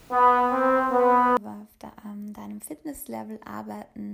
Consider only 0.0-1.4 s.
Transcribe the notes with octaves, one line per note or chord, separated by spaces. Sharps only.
B3
C4
B3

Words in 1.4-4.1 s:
oder auf de, ähm, deinem Fitnesslevel arbeiten,